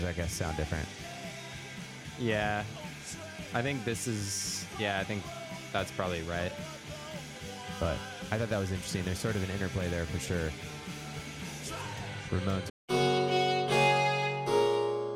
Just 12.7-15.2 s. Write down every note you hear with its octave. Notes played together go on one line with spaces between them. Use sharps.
F#2 C#3 F#3 B3 F#4
F#4
C#3 F#3 A#3 D#4 F#4 G#4
A#2 G#3 C#4 A#4